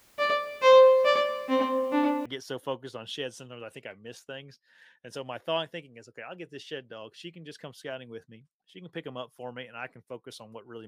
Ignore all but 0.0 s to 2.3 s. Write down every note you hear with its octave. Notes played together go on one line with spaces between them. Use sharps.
D5
C5
D5
C4
D4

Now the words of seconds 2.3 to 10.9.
get so focused on sheds. Sometimes I think I miss things, and so my thought thinking is, okay, I'll get this shed dog. She can just come scouting with me. She can pick them up for me, and I can focus on what really